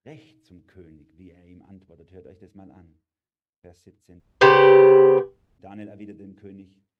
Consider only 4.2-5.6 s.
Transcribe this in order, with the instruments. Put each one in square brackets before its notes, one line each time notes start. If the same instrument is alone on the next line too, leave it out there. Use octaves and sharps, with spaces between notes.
[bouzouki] C#3 B3 G4 C5